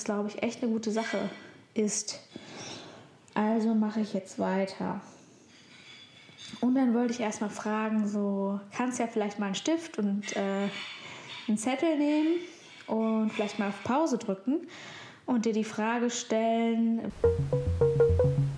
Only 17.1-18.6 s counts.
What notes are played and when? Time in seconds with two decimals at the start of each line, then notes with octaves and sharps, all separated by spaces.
17.24 F2 A#4
17.38 C#3
17.53 C#3 B4
17.67 F2
17.81 C#3 A#4
17.96 C#3 A#4
18.09 F2
18.19 C#3 B4
18.38 C#3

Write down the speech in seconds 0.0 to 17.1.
glaube ich, echt eine gute Sache ist. Also mache ich jetzt weiter. Und dann wollte ich erstmal fragen, so kannst ja vielleicht mal einen Stift und äh, einen Zettel nehmen und vielleicht mal auf Pause drücken und dir die Frage stellen,